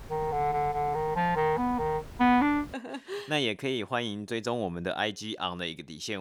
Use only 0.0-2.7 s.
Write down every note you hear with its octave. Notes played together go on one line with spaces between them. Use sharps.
D#3
D3
D3
D3
D#3
F3
D#3
B3
D#3
B3
D4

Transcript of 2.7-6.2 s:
那也可以欢迎追踪我们的 IG on 的一个底线。